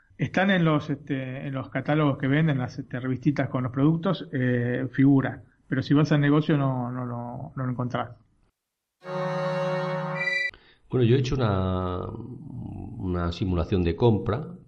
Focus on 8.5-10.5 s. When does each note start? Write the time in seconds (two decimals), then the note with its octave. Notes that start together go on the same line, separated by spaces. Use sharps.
9.04 D#3 F3 F#3 F#4 C#5
10.14 B6 D7